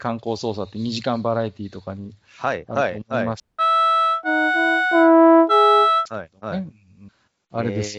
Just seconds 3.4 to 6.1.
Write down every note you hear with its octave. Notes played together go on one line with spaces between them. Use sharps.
E5
D#4 F#5
E4
E4
G#4 E5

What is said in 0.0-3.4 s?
観光操作って2時間バラエティとかにはい、あはい、